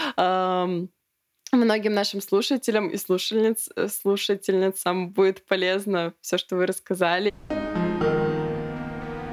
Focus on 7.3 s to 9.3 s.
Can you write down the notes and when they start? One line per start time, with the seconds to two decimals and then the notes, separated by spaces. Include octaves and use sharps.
7.50 G#3 D#4
7.75 F3 D#4
8.00 D#3 B3
8.26 A#3
8.51 A#3
8.76 A#3
9.01 B3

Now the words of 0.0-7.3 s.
эм, многим нашим слушателям и слушательниц, э, слушательницам будет полезно все, что вы рассказали.